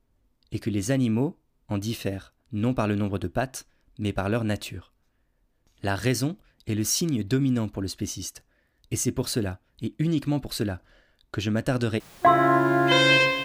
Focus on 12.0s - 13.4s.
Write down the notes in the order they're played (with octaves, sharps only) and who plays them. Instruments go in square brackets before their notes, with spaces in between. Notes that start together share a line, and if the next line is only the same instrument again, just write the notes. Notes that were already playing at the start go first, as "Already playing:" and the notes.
[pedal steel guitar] C#3 E4 [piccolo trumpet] F4 [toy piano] F5 C6 E6
[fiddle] C5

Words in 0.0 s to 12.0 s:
et que les animaux en diffèrent, non par le nombre de pattes, mais par leur nature. La raison est le signe dominant pour le spéciste, et c'est pour cela, et uniquement pour cela, que je m'attarderai